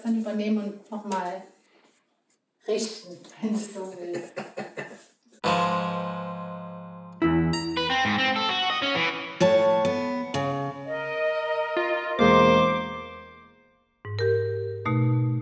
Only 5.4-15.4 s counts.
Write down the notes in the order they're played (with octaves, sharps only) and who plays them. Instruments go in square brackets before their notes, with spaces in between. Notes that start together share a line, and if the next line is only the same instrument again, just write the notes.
[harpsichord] G#2 F3 G#3 [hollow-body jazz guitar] B4
[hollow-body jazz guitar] E2 E4
[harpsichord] A#5
[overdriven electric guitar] B4
C4
G#2
C4
A4
F#4
D#5
C#4
E3
[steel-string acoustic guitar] A2 C#5 A5
B3
C#3
[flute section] A#4 D#5
[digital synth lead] F4
[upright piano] E1 G#3 A#3 [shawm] C5 [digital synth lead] D6
[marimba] G#2
G4 A#4
B2 A3 D#4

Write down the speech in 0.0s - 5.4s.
dann übernehmen und nochmal richten, wenn du so willst.